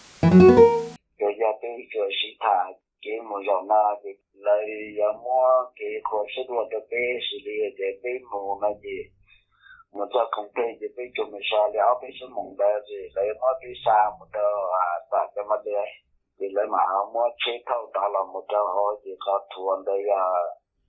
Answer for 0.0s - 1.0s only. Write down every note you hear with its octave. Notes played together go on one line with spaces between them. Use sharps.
E3
F#3
F#4
B3
A#4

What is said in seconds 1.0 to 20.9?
rồi ra tới rồi sĩ thả ke mo yo na thì lấy à, mua cái khối sức đồ cho cái xử lý để cái mùa này de một cho công ty thì cái cho mình sao liệu cái số mùng đó thì lấy mo cái xa một đó à tại cái mất đây thì lấy mà mua chế thâu đó là một cho họ thì có thuần đây à